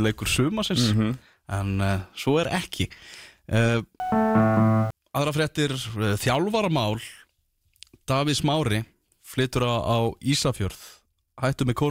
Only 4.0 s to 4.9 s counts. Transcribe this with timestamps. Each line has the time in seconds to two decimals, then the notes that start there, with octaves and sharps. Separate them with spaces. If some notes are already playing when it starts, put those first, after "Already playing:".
Already playing: F#5
4.12 A3
4.35 A2
4.57 A2